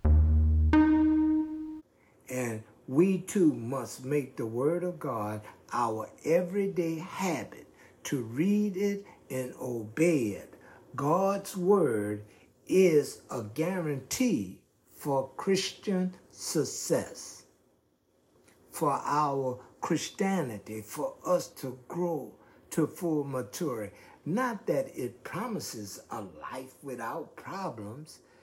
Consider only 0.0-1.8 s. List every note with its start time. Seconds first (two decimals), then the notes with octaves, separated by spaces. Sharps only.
0.05 D#2
0.73 D#4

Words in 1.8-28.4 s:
And we too must make the word of God our everyday habit to read it and obey it. God's word is a guarantee for Christian success, for our Christianity, for us to grow to full maturity. Not that it promises a life without problems.